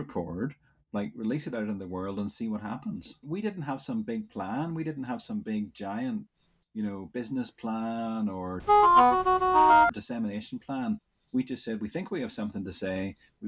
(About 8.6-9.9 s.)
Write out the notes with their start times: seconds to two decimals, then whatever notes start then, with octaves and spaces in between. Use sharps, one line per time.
8.68 G#4
8.83 F4
8.96 B3
9.11 F#4
9.25 F#4
9.41 F#4
9.54 D#4
9.69 F5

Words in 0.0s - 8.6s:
record, like release it out in the world and see what happens. We didn't have some big plan. We didn't have some big giant, you know, business plan or